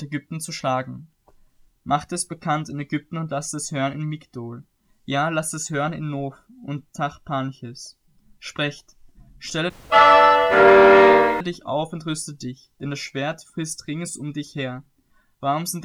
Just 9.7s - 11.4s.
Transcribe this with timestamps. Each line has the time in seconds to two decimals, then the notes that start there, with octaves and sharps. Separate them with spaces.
9.92 D4 B4 D5 E5
10.51 G2 D#3 G3 A#3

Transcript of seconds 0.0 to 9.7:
Ägypten zu schlagen. Macht es bekannt in Ägypten und lasst es hören in Migdol. Ja, lasst es hören in Nof und Tachpanches. Sprecht, stelle